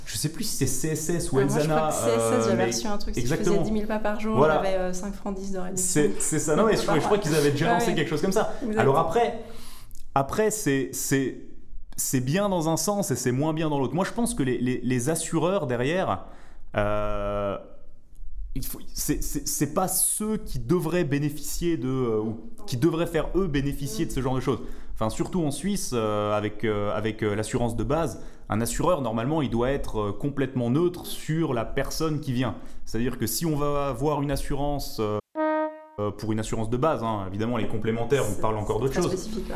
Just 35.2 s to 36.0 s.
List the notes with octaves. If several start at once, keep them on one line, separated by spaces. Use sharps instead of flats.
D#4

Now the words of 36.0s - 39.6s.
pour une assurance de base, hein, évidemment, les complémentaires, on parle encore d'autre chose.